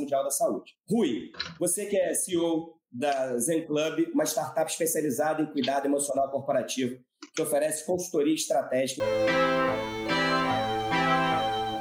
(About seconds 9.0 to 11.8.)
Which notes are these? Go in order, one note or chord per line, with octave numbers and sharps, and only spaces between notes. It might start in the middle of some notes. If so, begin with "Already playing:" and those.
Already playing: A2 C5
E3 C4 E4 G4
A2 A4
E3 C4 E4 G4 D5
A2 G5
E3 C4 E4 G4
A2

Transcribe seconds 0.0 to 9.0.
Mundial da Saúde. Rui, você que é CEO da Zen Club, uma startup especializada em cuidado emocional corporativo, que oferece consultoria estratégica